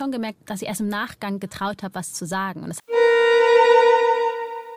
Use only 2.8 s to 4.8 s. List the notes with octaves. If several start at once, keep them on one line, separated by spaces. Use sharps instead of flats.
A#4 B4 A#5